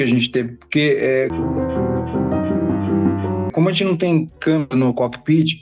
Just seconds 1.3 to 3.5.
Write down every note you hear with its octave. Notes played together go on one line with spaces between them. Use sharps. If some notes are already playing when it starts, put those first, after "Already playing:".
Already playing: E2
C3 D#3
E2 C4 C5
B2 G3
E2
C3 D#3 G3
F#2 D#4 D#5
E3 G3
G2
E3 G3
G2
F#3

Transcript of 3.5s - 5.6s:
como a gente não tem câmera no cockpit